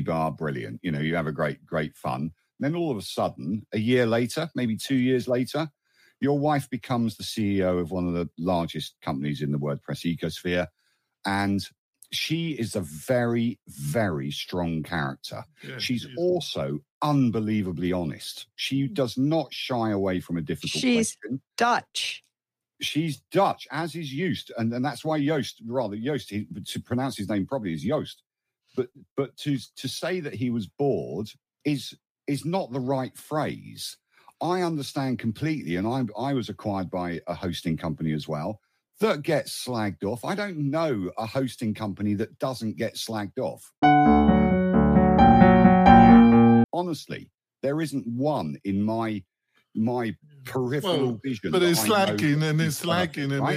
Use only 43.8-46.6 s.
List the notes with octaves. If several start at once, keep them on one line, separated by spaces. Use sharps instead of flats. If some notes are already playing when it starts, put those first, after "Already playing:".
D3 F#5
D2
F#3
F#3
D2
F#3
A#1 G5
F#3
F#3
A#1 G5
A#2
A#2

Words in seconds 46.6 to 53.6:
Honestly, there isn't one in my my peripheral Well, vision. But it's slacking and it's slacking and right?